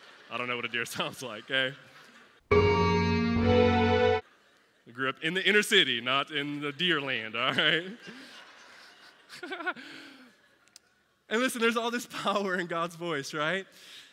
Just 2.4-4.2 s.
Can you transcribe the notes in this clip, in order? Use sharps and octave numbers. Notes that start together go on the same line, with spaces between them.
F#2 F3 A#3 G#4 A#5
F#2 A4 B4 F#5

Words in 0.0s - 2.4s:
I don't know what a deer sounds like, okay?